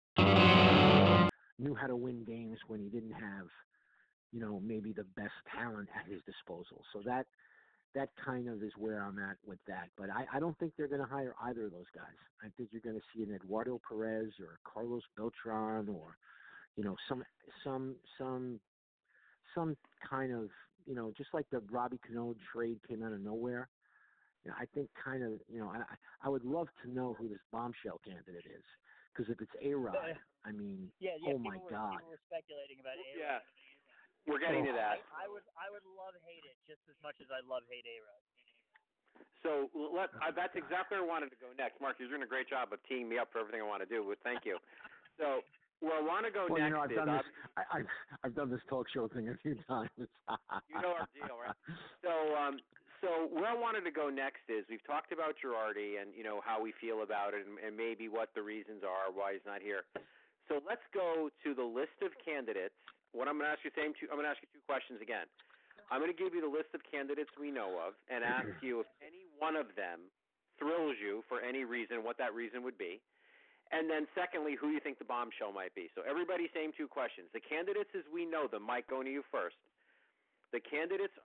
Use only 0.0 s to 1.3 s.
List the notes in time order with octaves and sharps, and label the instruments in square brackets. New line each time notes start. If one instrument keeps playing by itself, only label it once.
[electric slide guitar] G2 F#3
G3
F3 F#3
G2
D3
G2
F3